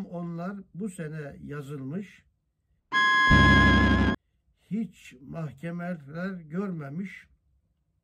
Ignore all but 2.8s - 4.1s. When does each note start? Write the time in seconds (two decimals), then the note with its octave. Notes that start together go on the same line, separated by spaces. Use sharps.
2.93 C6 G#6
3.30 C#2 G2 C#3